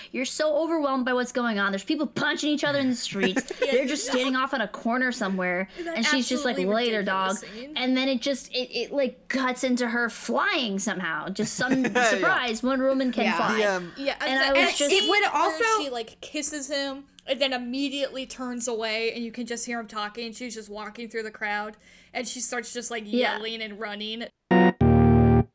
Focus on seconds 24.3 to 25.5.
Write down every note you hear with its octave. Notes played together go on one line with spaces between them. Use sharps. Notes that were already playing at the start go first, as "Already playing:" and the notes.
F#3 B3 F4 A#5
D#2 A#2 G4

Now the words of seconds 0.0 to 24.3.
You're so overwhelmed by what's going on. There's people punching each other in the streets. yeah, They're just standing off on a corner somewhere, and she's just like, absolutely "Later, dog." scene. And then it just it, it like cuts into her flying somehow. Just some surprise. One Woman can Yeah. fly. the, um, Yeah, And the- I was that just- scene It would also- she like kisses him and then immediately turns away, and you can just hear him talking. She's just walking through the crowd, and she starts just like Yeah. yelling and running.